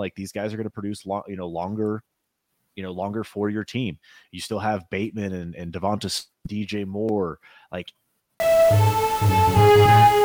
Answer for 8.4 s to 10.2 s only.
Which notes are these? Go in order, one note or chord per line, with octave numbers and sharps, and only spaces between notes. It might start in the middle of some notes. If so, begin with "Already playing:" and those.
Already playing: E5
G#2 A4
G#2
F#2 A4
F#2
G#2 G#4
G#2
A2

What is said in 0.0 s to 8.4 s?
Like these guys are going to produce long, you know, longer you know, longer for your team. You still have Bateman and, and Devonta DJ Moore. Like